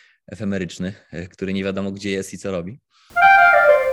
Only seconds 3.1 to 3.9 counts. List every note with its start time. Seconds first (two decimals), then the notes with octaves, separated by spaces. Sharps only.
3.16 F5
3.21 G5
3.38 F5
3.53 D5
3.69 C5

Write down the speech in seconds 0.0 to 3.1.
efemeryczny, który nie wiadomo gdzie jest i co robi.